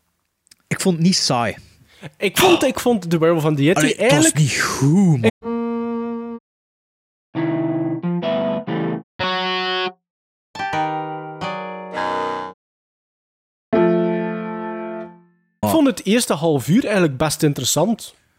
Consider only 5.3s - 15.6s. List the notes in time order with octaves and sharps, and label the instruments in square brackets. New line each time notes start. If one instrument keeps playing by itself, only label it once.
[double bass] A#3
[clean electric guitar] C3 D#3 E4
F3
D2 G2 B3 B4 E5
C#3 E3 G3 A3
[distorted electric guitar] F#3 F#4
[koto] G4 A5
D#3 A#4 B4
F#3 G#4 D5
[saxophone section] F#2 B2 D#3
[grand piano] F3 A3